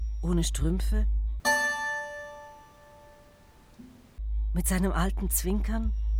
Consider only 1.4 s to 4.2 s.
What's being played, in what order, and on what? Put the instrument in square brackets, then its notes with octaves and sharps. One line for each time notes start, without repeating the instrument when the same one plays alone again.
[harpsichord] D5 A5